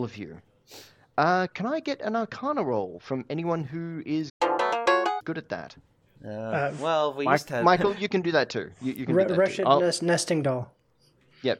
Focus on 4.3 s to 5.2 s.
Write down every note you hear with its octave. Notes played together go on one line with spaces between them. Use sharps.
B2 D3 E3 F3
F#3 A3 B3
A#3
A3 F4 F#4 C#5
G#4 F#5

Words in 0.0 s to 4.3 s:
of you. Uh, can I get an Arcana roll from anyone who is